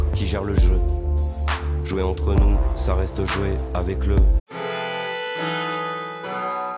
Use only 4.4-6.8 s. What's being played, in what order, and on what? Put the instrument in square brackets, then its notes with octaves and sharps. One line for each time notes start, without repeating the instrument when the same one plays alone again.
[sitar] C3 F3 G#3 [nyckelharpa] A4 B4
[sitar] E3 F#3 D#4
B2 F#3 B4